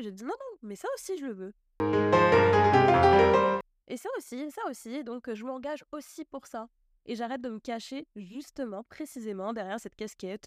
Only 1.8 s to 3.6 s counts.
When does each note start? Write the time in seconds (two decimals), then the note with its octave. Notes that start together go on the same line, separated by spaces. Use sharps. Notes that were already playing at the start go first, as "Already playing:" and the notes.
Already playing: G#2 A#4
1.93 G#3
2.12 F3 C5
2.32 G2 A#4
2.53 G#3 G#4
2.64 G#4
2.72 C3 G4
2.88 F4
2.94 F2
3.03 G4
3.13 G3
3.19 A#4
3.33 G3 C5